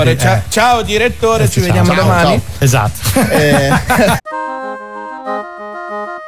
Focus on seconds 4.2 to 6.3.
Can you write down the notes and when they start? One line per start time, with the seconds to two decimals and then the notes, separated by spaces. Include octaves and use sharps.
4.26 D#5
4.32 D#4 C5
4.47 C4
4.62 G#3
4.79 G#3
4.95 D#4
5.11 C4
5.26 G#3 D#5
5.42 F4
5.58 G#3
5.73 F4
5.89 G#3
6.06 F4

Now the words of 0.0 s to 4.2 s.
direttori, eh. Ciao, ciao, direttore, ci Ciao, vediamo ciao, domani. Esatto. Eh,